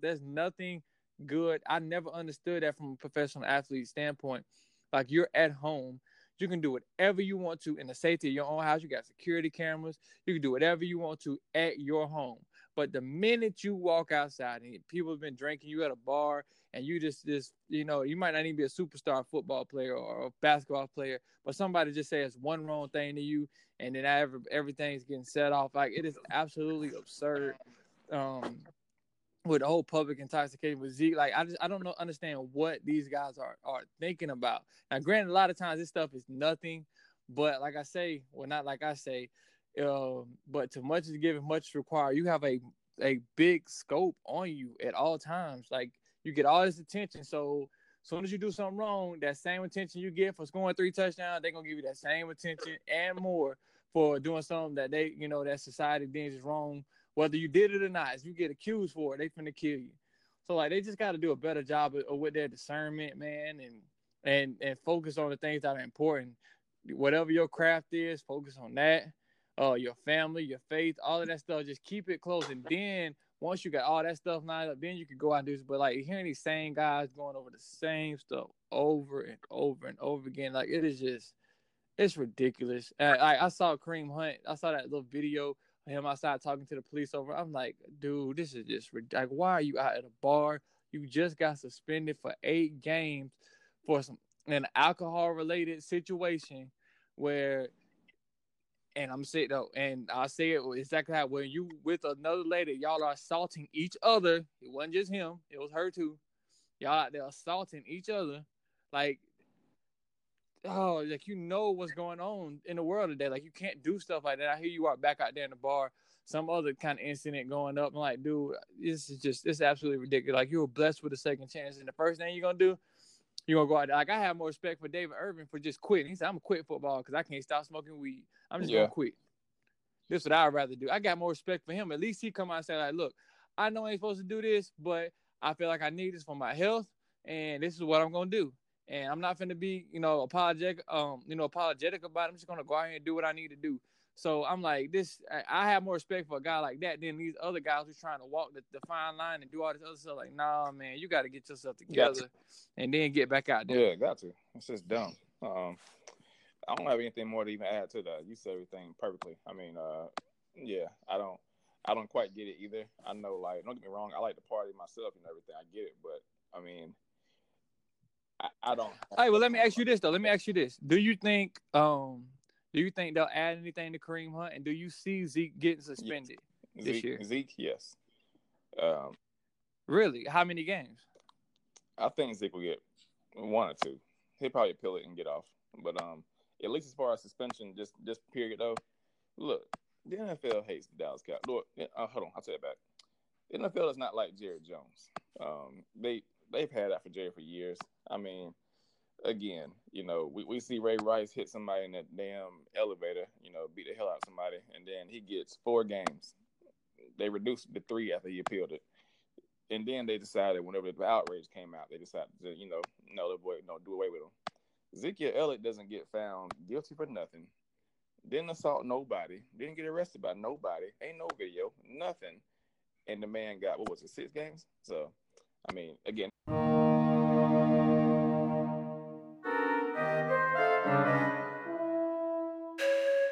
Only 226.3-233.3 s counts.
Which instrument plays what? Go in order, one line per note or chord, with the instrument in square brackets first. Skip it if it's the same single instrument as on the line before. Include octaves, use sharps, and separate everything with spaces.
[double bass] D#3 A#3
[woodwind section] B3 C#4 D4 F#4 A4 A#4
C2 D#3 B3 G4 D#5
C5
D#4 A4 E5 F5
C#3 G3 D4
G#3 C#4 D4 F#4 B4 D#5
[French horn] E4
[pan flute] C#5